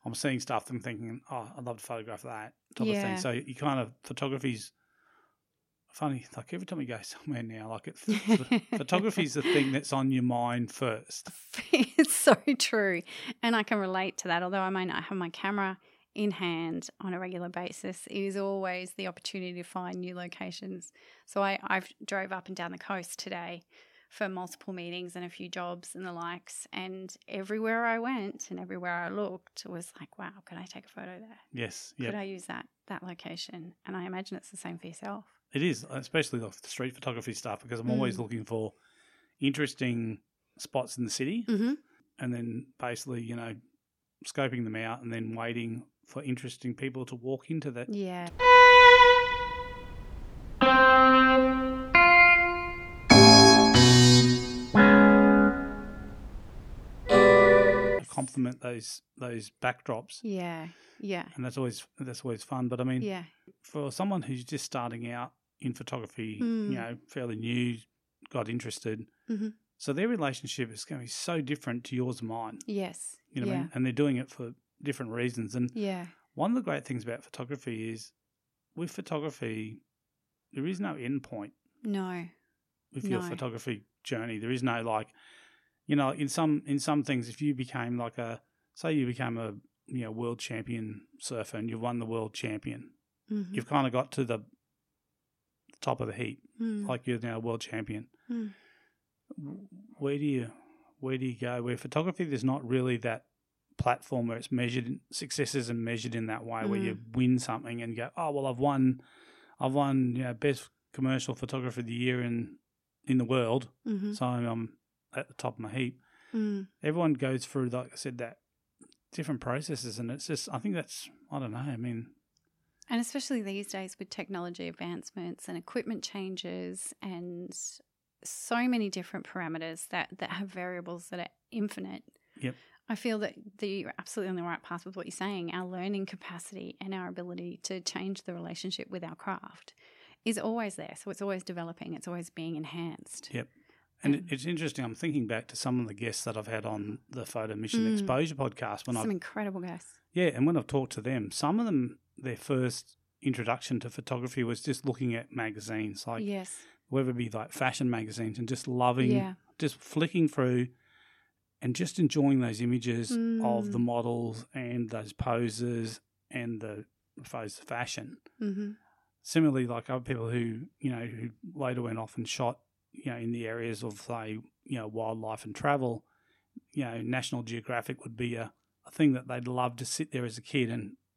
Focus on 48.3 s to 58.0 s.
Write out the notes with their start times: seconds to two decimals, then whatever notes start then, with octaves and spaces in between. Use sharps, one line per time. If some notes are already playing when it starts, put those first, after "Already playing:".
48.42 B4
50.62 C4 C5
51.95 F4
53.10 A1 G4 G#5 C#7
53.75 B2 D#4 F#7
54.75 G#3 B3 C#4
57.09 G#2 B2 G3 B4 D5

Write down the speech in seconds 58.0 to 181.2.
to complement those those backdrops. Yeah. Yeah. And that's always that's always fun. But I mean, Yeah. for someone who's just starting out in photography, Mm. you know, fairly new, got interested, Mhm. so their relationship is going to be so different to yours and mine. Yes. You know, what I mean? and they're doing it for different reasons. And Yeah. one of the great things about photography is with photography, there is no end point No. with your photography journey. There is no like, you know, in some in some things, if you became like a say you became a you know world champion surfer and you've won the world champion, Mhm. you've kind of got to the top of the heap, Mm. like you're now a world champion. Mm. Where do you where do you go? Where photography, there's not really that platform where it's measured success isn't measured in that way where you Mm. win something and go oh well i've won i've won you know best commercial photographer of the year in in the world Mhm. so i'm at the top of my heap Mm. everyone goes through like i said that different processes and it's just i think that's i don't know i mean And especially these days with technology advancements and equipment changes and so many different parameters that, that have variables that are infinite. Yep. I feel that the, you're absolutely on the right path with what you're saying. Our learning capacity and our ability to change the relationship with our craft is always there. So it's always developing, it's always being enhanced. Yep. And Um, it's interesting i'm thinking back to some of the guests that i've had on the photo mission Mm. exposure podcast when Some incredible guests. Yeah, and when I've talked to them, some of them their first introduction to photography was just looking at magazines, like yes. whether it be like fashion magazines, and just loving, Yeah. just flicking through, and just enjoying those images of the Mm. models and those poses and the the fashion. hmm Similarly, like other people who you know who later went off and shot, you know, in the areas of say you know wildlife and travel. You know, National Geographic would be a, a thing that they'd love to sit there as a kid and